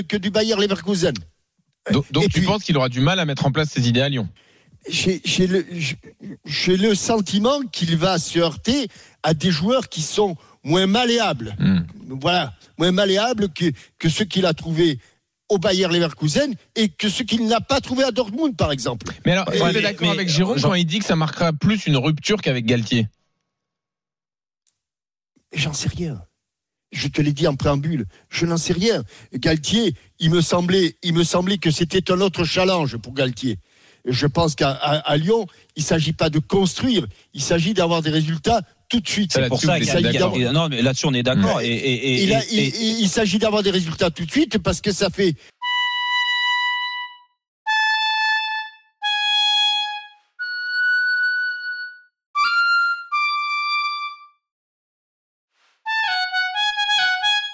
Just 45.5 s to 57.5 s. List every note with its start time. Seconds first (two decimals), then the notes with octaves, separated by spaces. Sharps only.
45.62 B5
47.66 A5
49.02 G#5
50.39 F#6
52.35 D6
52.44 F6
53.12 D6
55.86 A5
56.03 G#5
56.08 F#5
56.31 F#5
56.54 G#5
56.76 G#5
56.88 G#5
56.99 F#5
57.22 G#5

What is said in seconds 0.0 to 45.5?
que du Bayer Leverkusen. Donc, tu puis- penses qu'il aura du mal à mettre en place ses idées à Lyon J'ai le, le sentiment qu'il va se heurter à des joueurs qui sont moins malléables. Hmm. Voilà, moins malléables que, que ceux qu'il a trouvés au Bayer Leverkusen et que ceux qu'il n'a pas trouvé à Dortmund, par exemple. Mais alors, Ouais, est-ce que mais- t'es d'accord avec Jérôme quand il dit que ça marquera plus une rupture qu'avec Galtier? J'en sais rien. Je te l'ai dit en préambule, je n'en sais rien. Galtier, il me semblait, il me semblait que c'était un autre challenge pour Galtier. Je pense qu'à Lyon, il s'agit pas de construire, il s'agit d'avoir des résultats tout de suite. C'est pour ça qu'il non, mais là-dessus on est d'accord. Ouais. Et, et, et, il, s'agit d'avoir des résultats tout de suite parce que ça fait